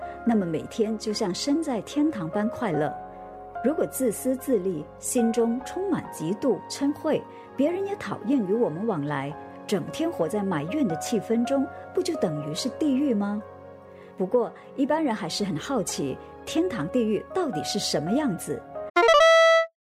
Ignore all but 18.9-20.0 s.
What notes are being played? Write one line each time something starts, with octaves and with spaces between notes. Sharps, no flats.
F4
A#4
E5
D5
E5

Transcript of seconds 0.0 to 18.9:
那么每天就像身在天堂般快乐。如果自私自利，心中充满嫉妒嗔恚，别人也讨厌与我们往来。整天活在埋怨的气氛中，不就等于是地狱吗？不过一般人还是很好奇，天堂、地狱到底是什么样子？